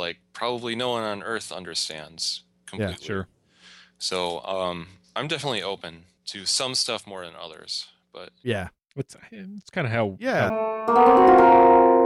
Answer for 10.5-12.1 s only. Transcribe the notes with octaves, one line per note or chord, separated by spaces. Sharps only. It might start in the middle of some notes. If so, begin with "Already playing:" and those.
Already playing: A3
A#3
B3
C4
F#4
F4
A#4